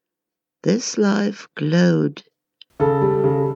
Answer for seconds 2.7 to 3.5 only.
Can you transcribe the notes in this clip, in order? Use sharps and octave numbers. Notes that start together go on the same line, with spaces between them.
C#3 A4
G3
C#3